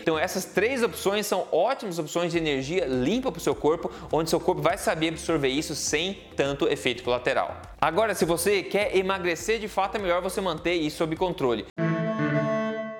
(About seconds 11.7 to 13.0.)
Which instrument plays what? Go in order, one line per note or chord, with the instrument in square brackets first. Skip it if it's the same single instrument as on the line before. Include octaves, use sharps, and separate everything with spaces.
[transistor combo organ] E3 [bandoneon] A3
[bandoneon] A3
[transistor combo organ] D3
[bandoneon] A3